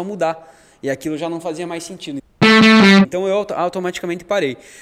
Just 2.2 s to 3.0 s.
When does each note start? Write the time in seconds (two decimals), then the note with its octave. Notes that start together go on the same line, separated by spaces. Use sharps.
2.43 A3
2.62 A3
2.80 G3